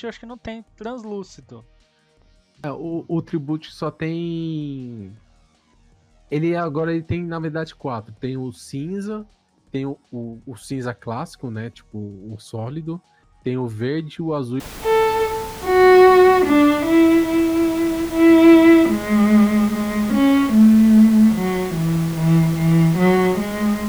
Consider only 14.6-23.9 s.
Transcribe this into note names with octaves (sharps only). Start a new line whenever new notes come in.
A4
F#4
D4
E4
E4
E4
G#3
G#3
C#4
A3
F#3
E3
E3
E3
F#3
G#3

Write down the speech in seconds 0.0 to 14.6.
eu acho que não tem translúcido. É, o, o Tribute só tem. Ele agora ele tem, na verdade, quatro. Tem o cinza, tem o, o, o cinza clássico, né? Tipo, o sólido. Tem o verde, o azul